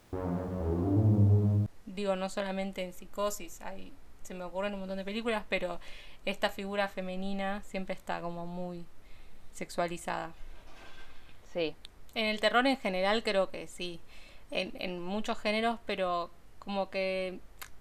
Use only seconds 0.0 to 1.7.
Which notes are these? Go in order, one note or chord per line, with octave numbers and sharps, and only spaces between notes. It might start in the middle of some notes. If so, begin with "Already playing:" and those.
F#2
F2
F#2
F#2
E2
F2
G2
A2
G#2
G2
G#2